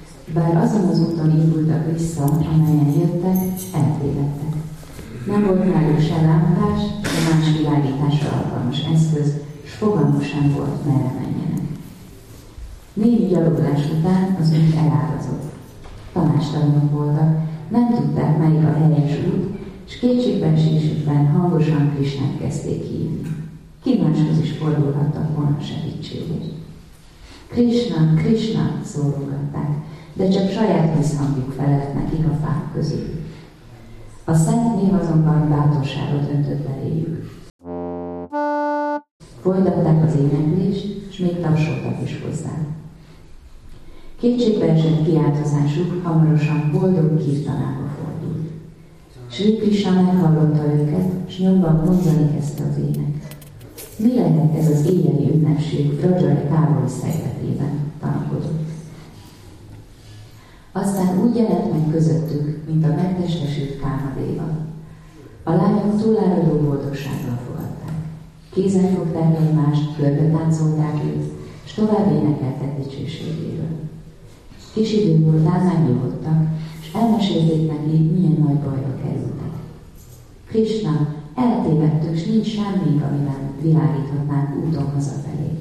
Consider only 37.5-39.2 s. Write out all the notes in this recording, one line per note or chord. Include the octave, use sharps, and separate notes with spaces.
F2
D4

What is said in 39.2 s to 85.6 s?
Folytatták az éneklést, és még tapsoltak is hozzá. esett kiáltozásuk hamarosan boldog kirtanába fordult. Sri Krishna meghallotta őket, és nyomban mondani kezdte az ének. Mi lehet ez az éjjeli ünnepség Vrajai távoli szegletében, tanakodott. Aztán úgy jelent meg közöttük, mint a megtestesült Kámadéva. A lányok túláradó boldogsággal fogadták. Kézen fogták egymást, körbe táncolták őt, és tovább énekeltek dicsőségéről. Kis idő múltán megnyugodtak, és elmesélték neki, milyen nagy bajba kerültek. Krishna Eltévedtük, és nincs semmink, amivel világíthatnánk úton hazafelé.